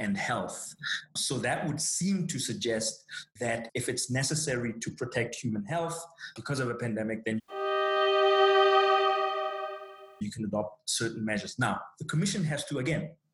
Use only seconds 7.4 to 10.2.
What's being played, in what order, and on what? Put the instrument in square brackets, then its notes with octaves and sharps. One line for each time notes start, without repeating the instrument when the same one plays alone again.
[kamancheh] G4 D#5